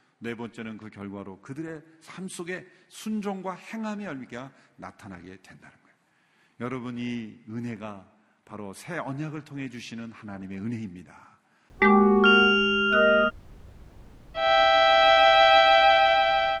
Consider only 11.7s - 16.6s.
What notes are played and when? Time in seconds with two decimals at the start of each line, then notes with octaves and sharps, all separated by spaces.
11.82 G#3 A#3 F#4 G4 D6
12.24 F6 F7
12.93 A#3 D#5 F#6
14.39 E5 G5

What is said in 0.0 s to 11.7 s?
네 번째는 그 결과로 그들의 삶 속에 순종과 행함의 열매가 나타나게 된다는 거예요. 여러분 이 은혜가 바로 새 언약을 통해 주시는 하나님의 은혜입니다.